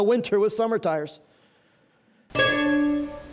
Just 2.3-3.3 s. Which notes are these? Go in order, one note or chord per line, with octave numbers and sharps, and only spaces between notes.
D4 C#5